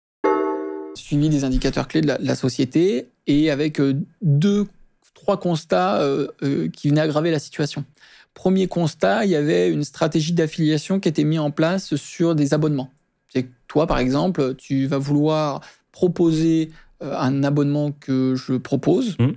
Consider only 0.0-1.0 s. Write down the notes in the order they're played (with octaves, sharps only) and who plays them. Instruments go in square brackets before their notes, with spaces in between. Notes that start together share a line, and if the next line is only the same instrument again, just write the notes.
[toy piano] D#4 G4 A#4 C5 E5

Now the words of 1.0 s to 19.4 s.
suivi des indicateurs clés de la, de la société et avec deux, trois constats qui venaient aggraver la situation. Premier constat, il y avait une stratégie d'affiliation qui était mise en place sur des abonnements. C'est toi, par exemple, tu vas vouloir proposer euh, un abonnement que je propose Mm.